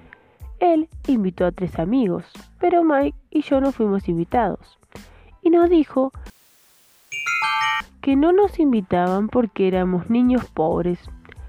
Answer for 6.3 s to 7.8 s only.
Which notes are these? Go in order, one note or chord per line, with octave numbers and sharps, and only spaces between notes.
D7 D#7 F7
E6 F6 C7 C#7 D#7
A5 D6 F6 G6 G7
G6 A#6 C#7 D7 F#7